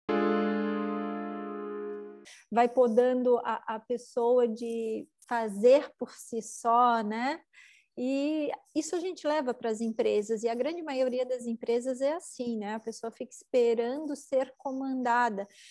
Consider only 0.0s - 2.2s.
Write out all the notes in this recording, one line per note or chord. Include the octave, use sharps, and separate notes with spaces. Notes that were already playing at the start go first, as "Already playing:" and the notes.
G#3 D4 F4 G#4 A4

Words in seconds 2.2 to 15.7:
vai podando a, a pessoa de fazer por si só, né? E isso a gente leva para as empresas, e a grande maioria das empresas é assim, né? A pessoa fica esperando ser comandada.